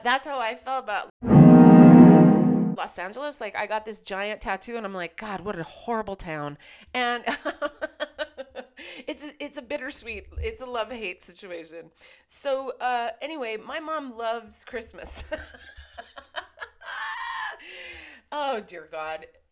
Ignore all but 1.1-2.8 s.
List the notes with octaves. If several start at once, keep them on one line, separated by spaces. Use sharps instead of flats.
D#3 F3 G#3 A#3 B3